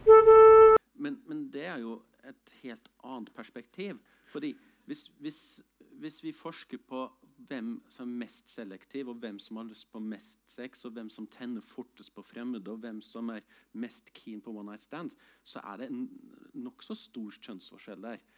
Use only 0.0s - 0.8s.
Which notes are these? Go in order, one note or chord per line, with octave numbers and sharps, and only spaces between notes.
A4
A4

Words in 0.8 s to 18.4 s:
Men, men det er jo et helt annet perspektiv. Fordi hvis, hvis, hvis vi forsker på hvem som er mest selektiv, og hvem som har lyst på mest sex, og hvem som tenner fortest på fremmede, og hvem som er mest keen på one night stands, så er det en nokså stor kjønnsforskjell der.